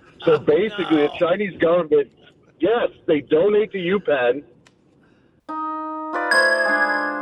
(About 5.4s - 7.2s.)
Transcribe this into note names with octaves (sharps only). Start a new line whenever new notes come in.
D#4
F4 B4 D5
A3 C5 G#6
G#3 D4